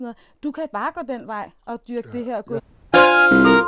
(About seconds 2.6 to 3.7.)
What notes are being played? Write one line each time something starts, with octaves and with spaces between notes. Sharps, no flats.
D4 F4 C5 D5 G#5 F6
C2
A4 A#4 F6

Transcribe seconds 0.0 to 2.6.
noget, du kan bare gå den vej og dyrke ja, det her, og gå Jeg